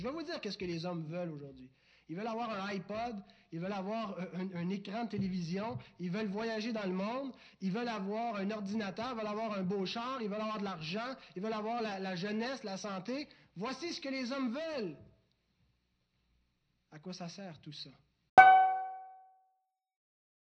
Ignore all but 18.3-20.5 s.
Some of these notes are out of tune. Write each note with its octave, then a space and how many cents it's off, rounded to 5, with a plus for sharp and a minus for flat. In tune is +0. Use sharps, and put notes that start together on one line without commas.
F#5 +35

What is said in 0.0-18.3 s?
Je vais vous dire qu'est-ce que les hommes veulent aujourd'hui. Ils veulent avoir un iPod, ils veulent avoir un, écran de télévision, ils veulent voyager dans le monde, ils veulent avoir un ordinateur, ils veulent avoir un beau char, ils veulent avoir de l'argent, ils veulent avoir la, la jeunesse, la santé. Voici ce que les hommes veulent. À quoi ça sert tout ça?